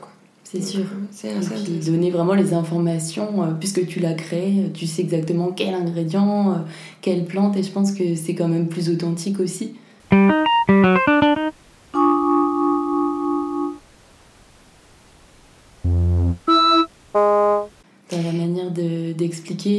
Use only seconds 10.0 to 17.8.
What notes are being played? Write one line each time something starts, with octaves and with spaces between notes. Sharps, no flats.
G3
D#4
A#5
G3
F#3
C5
D4
D4
D#4
D4 F4 G#5 C#6 D#6
F2
E4 E6
G#3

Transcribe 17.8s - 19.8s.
dans la manière d'expliquer.